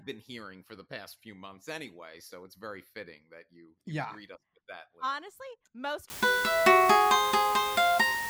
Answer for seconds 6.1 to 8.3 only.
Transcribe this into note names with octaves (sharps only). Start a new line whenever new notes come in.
B4
E5
F#4
G#4
C5
G#4
C5
F5
A#5